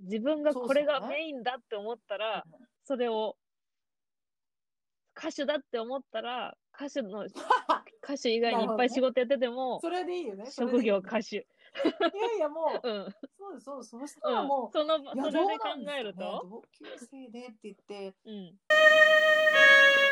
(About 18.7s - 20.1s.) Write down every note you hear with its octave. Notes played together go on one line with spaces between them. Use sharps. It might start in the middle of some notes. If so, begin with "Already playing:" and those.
Already playing: D#5
C#5